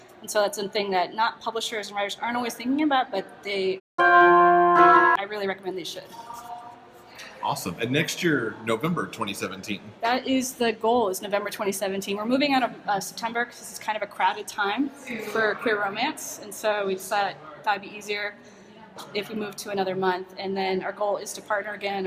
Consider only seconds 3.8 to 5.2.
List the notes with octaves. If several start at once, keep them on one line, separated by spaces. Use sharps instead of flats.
F4 C#5 G5
F3
E4 F4 B4 C#6
E4 A#5